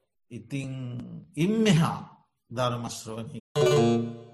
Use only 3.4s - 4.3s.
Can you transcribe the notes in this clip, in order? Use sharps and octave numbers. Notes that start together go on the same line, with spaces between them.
D3
B2
D4
D3
A#2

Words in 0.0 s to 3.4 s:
ඉතිං ඉන්නෙහා ධර්මශ්‍රවණය